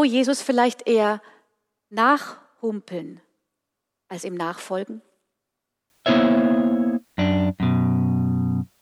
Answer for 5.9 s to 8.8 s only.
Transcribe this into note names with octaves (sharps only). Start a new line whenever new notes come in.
A#3 B3 E4 C5 C#5 E5
F#2 D4
F#2 B2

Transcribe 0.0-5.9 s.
Jesus vielleicht eher nachhumpeln als ihm nachfolgen?